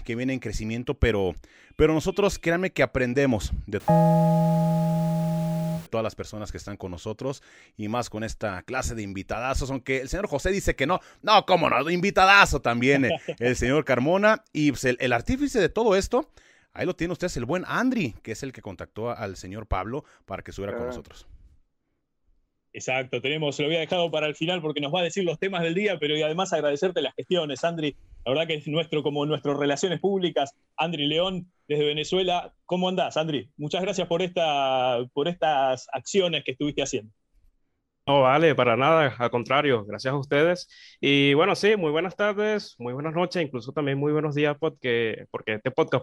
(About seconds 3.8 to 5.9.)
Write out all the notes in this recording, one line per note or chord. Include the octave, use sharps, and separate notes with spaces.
E3 D#5 G#5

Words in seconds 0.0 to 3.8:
que viene en crecimiento, pero, pero nosotros, créanme que aprendemos de